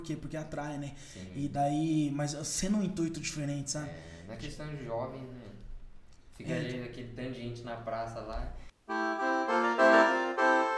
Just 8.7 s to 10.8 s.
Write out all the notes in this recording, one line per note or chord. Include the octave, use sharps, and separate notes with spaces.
A3 E4 G4
C4 E4 G4
A#3 F4 A4 C5
A#4 D5
A3 C4 E4 G4 C5 E5
A#4 D5
C4 F4
C4 E4 G4 A4 C5